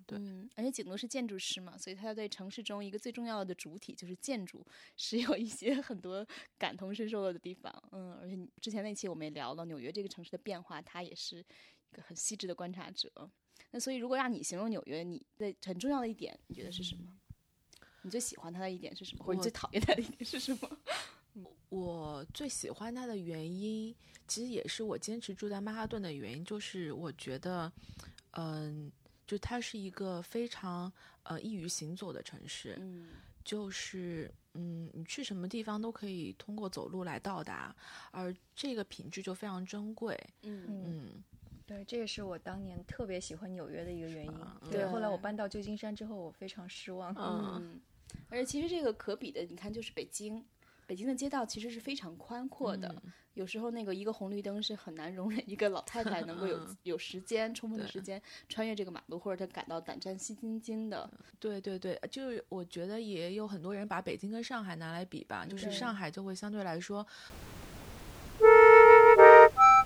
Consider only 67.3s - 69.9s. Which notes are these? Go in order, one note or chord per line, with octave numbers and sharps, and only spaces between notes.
A4 A#4
G4 A4 A#4 D#5
G5 E6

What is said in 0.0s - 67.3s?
对，而且景路是建筑师嘛，所以他对城市中一个最重要的主体就是建筑，是有一些很多感同身受的地方。嗯，而且之前那期我们也聊了纽约这个城市的变化，他也是一个很细致的观察者。那所以如果让你形容纽约，你的很重要的一点，你觉得是什么？你最喜欢他的一点是什么？或者你最讨厌他的一点是什么？我最喜欢他的原因，其实也是我坚持住在曼哈顿的原因，就是我觉得，嗯，就它是一个非常呃易于行走的城市，嗯，就是嗯，你去什么地方都可以通过走路来到达，而这个品质就非常珍贵，嗯嗯，对，这也是我当年特别喜欢纽约的一个原因。对，后来我搬到旧金山之后，我非常失望。嗯，而且其实这个可比的，你看就是北京。北京的街道其实是非常宽阔的，有时候那个一个红绿灯是很难容忍一个老太太能够有 有时间充分的时间穿越这个马路，或者她感到胆战心惊惊的。对对对，就是我觉得也有很多人把北京跟上海拿来比吧，就是上海就会相对来说，